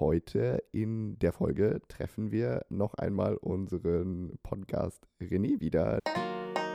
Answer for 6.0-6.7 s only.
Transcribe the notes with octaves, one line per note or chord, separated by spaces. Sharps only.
D#4
D#3 F#3 A#3 F4
D#4